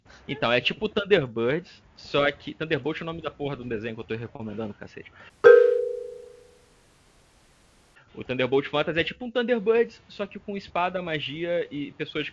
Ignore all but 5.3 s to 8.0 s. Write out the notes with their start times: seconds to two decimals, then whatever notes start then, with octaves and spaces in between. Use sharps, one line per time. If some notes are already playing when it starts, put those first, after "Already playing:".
5.44 G#4 A#4 B4